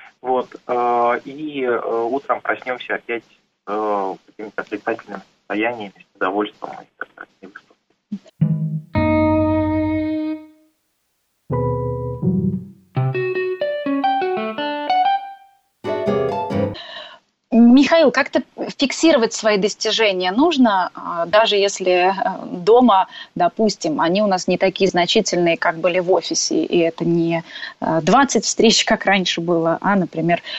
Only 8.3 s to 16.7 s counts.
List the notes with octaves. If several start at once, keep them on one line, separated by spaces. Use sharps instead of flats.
D#3 E3 G#3
G#1 F#2 A#3 D#4
D#2 B2 C4 G#4 B4 B5
F#2 A2 C3 E3 F#3 G3
C3
F#4
F#4
D5
C#4
G5
F#4
A3
D4
F#5
G5
D4 F#4 G#4 B4 D5 E5
E2 C3 A#3 G#4 C#5
F5 A5
F2 G#2 C#3 E3 A#3 C#4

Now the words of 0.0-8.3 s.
Вот, э, и э, утром проснемся опять э, какими-то отрицательными состояниями, с недовольством и так далее.